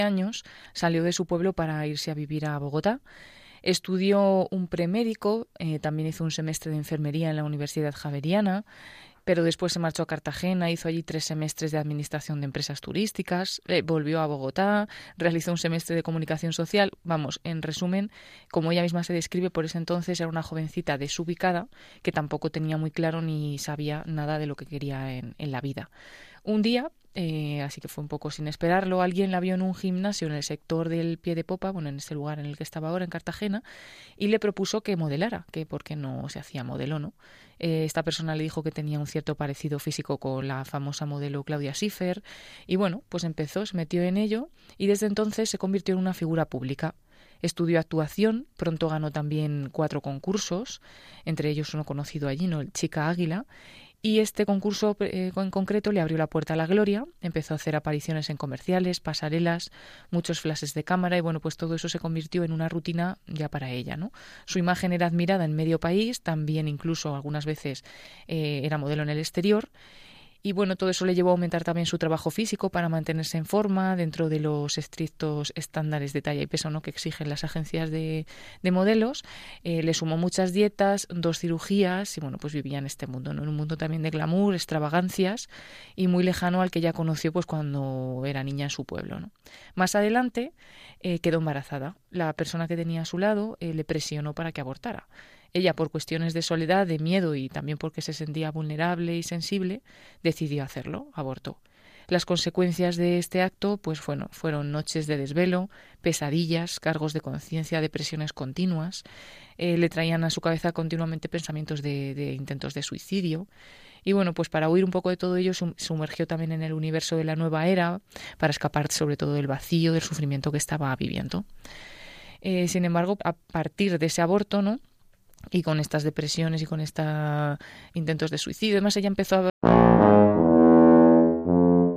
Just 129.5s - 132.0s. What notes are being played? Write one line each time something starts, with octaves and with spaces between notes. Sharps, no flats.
A#1
G#2
E2
F2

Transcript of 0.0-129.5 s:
años salió de su pueblo para irse a vivir a Bogotá. Estudió un premédico, eh, también hizo un semestre de enfermería en la Universidad Javeriana, pero después se marchó a Cartagena, hizo allí tres semestres de administración de empresas turísticas, eh, volvió a Bogotá, realizó un semestre de comunicación social. Vamos, en resumen, como ella misma se describe, por ese entonces era una jovencita desubicada que tampoco tenía muy claro ni sabía nada de lo que quería en, en la vida. Un día eh, así que fue un poco sin esperarlo. Alguien la vio en un gimnasio en el sector del pie de popa, bueno, en ese lugar en el que estaba ahora, en Cartagena, y le propuso que modelara, que porque no se hacía modelo, ¿no? Eh, esta persona le dijo que tenía un cierto parecido físico con la famosa modelo Claudia Schiffer, y bueno, pues empezó, se metió en ello, y desde entonces se convirtió en una figura pública. Estudió actuación, pronto ganó también cuatro concursos, entre ellos uno conocido allí, ¿no? El Chica Águila, y este concurso eh, en concreto le abrió la puerta a la gloria, empezó a hacer apariciones en comerciales, pasarelas, muchos flashes de cámara y bueno, pues todo eso se convirtió en una rutina ya para ella, ¿no? Su imagen era admirada en medio país, también incluso algunas veces eh, era modelo en el exterior y bueno, todo eso le llevó a aumentar también su trabajo físico para mantenerse en forma dentro de los estrictos estándares de talla y peso ¿no? que exigen las agencias de, modelos. Eh, le sumó muchas dietas, dos cirugías y bueno, pues vivía en este mundo, ¿no? en un mundo también de glamour, extravagancias y muy lejano al que ya conoció pues cuando era niña en su pueblo. Más adelante eh, quedó embarazada. La persona que tenía a su lado eh, le presionó para que abortara. Ella, por cuestiones de soledad, de miedo y también porque se sentía vulnerable y sensible, decidió hacerlo, abortó. Las consecuencias de este acto, pues bueno, fueron noches de desvelo, pesadillas, cargos de conciencia, depresiones continuas. Eh, le traían a su cabeza continuamente pensamientos de, intentos de suicidio. Y bueno, pues para huir un poco de todo ello, sumergió también en el universo de la nueva era, para escapar sobre todo del vacío, del sufrimiento que estaba viviendo. Eh, sin embargo, a partir de ese aborto, ¿no? Y con estas depresiones y con estos intentos de suicidio. Además, ella empezó